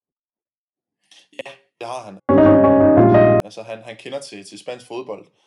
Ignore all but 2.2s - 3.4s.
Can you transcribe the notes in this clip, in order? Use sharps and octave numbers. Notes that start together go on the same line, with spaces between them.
G#1 G2 D#3 G3 C#4
D#4
C#4
D#4
C#4
D#4
A#1 G#2 G3 F4
D#5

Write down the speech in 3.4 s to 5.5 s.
Altså, han, han kender til, til spansk fodbold,